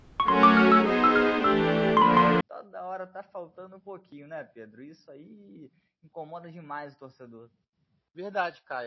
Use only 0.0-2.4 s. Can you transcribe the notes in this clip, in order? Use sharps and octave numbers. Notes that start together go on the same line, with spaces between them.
C#6
F#3 A3 C#4 F#4 A#4 C6
D6
F6
E6
B3 D#4 G#4 C5
E6
F6
E3 A3 D4 G4 E6
C6
D3 F3 A#3 D4 B5
C6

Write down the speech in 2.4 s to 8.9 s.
Toda hora tá faltando um pouquinho, né, Pedro? Isso aí incomoda demais o torcedor. Verdade, cara.